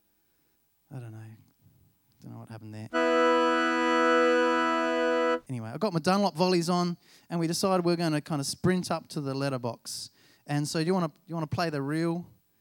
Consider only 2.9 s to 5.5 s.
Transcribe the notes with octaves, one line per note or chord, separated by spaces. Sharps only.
B3 E4 B4 E5 F#6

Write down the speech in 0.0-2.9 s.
I don't know. Don't know what happened there.